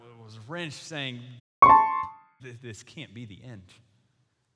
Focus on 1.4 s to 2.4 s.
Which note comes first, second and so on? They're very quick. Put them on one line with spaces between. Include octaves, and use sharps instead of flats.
C#6 C6 A5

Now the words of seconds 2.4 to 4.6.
This can't be the end.